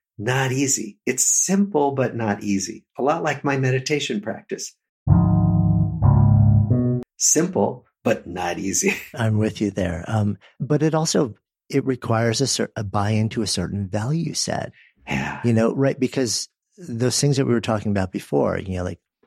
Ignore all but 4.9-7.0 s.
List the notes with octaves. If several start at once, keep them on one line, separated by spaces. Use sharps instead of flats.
G#1 D2 D#3 F3
G#1 C#2 A#2
B2